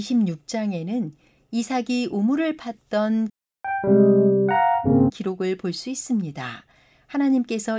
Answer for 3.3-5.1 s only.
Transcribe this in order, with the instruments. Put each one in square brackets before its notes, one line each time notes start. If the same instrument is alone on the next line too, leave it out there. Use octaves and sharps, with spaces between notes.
[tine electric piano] G5
[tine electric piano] C3 G3 [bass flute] G#3
[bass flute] F5 [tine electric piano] F#5 A#5
[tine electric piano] G#1 C#3 A#3 [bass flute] C4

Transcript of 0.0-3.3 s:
26장에는 이삭이 우물을 팠던